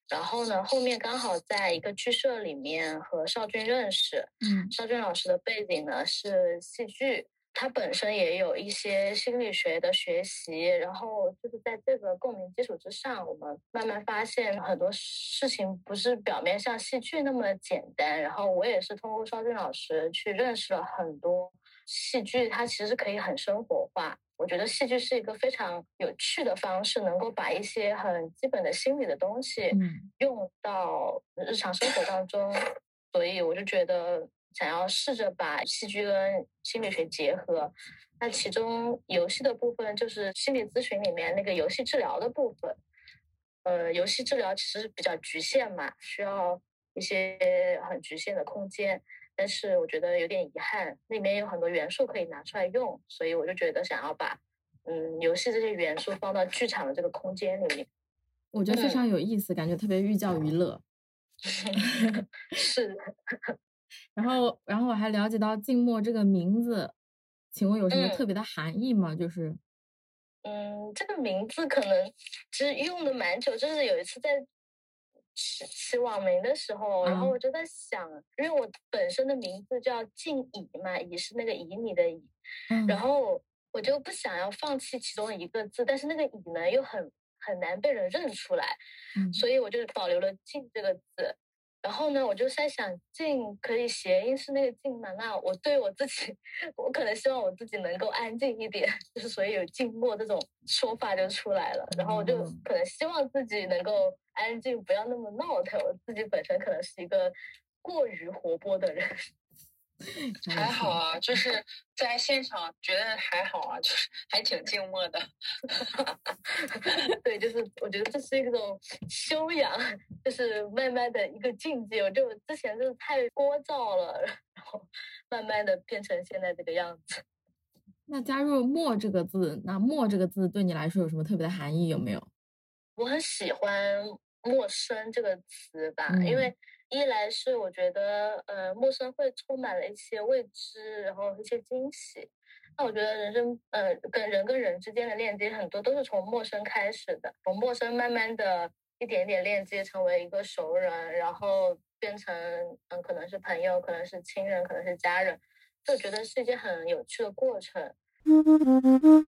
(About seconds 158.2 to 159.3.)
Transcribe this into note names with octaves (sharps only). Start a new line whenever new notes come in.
D#4
D#4
D#4
C4
C4
D#4